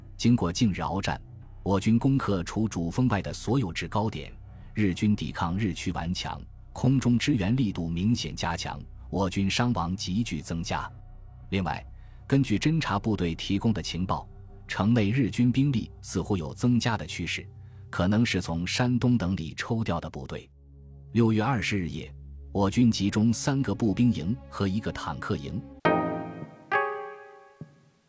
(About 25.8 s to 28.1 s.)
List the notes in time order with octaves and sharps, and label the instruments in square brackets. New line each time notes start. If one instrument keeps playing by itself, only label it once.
[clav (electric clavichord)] A1 F2 D#4 G5
G4 G#4 C#5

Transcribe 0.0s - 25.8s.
经过近日鏖战。我军攻克除主峰外的所有制高点，日军抵抗日趋顽强，空中支援力度明显加强，我军伤亡急剧增加。另外，根据侦察部队提供的情报，城内日军兵力似乎有增加的趋势，可能是从山东等里抽调的部队。六月二十日夜，我军集中三个步兵营和一个坦克营，